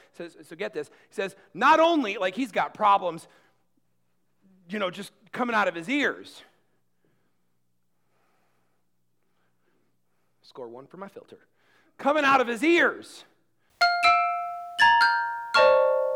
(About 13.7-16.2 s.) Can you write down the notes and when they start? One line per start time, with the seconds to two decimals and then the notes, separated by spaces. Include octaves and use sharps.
13.81 F5 F6
14.03 F5 E6 D7 E7
14.79 A#5 G#6 A6 F#7
15.01 F6 G6
15.54 C5 D5 D#5 A5 C#6 F6